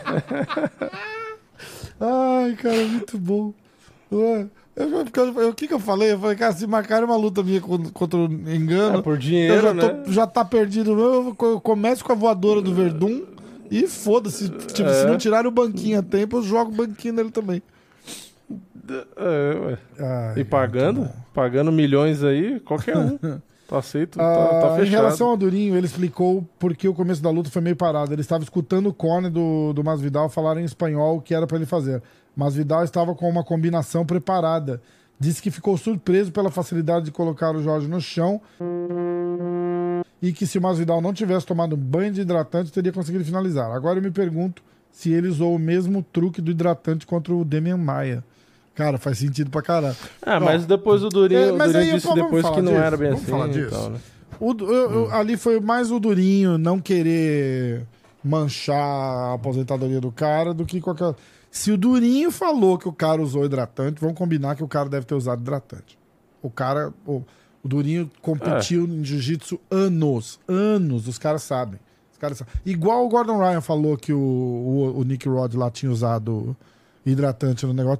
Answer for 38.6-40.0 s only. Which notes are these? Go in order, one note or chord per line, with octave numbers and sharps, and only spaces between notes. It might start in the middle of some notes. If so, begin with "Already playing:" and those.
Already playing: F3
F3
F3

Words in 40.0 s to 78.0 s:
e que se o Masvidal não tivesse tomado um banho de hidratante, teria conseguido finalizar. Agora eu me pergunto se ele usou o mesmo truque do hidratante contra o Demian Maia. Cara, faz sentido pra caralho. Ah, Ó, mas depois o Durinho, É, o mas Durinho aí, disse pô, depois que não disso? era bem Vamos assim. falar disso? tal, né? O eu- eu- ali foi mais o Durinho não querer manchar a aposentadoria do cara do que qualquer. Se o Durinho falou que o cara usou hidratante, vamos combinar que o cara deve ter usado hidratante. O cara. O, o Durinho competiu em jiu-jitsu anos. Anos, os caras sabem. Caras. Igual o Gordon Ryan falou que o, o, o Nick Rod lá tinha usado hidratante no negócio.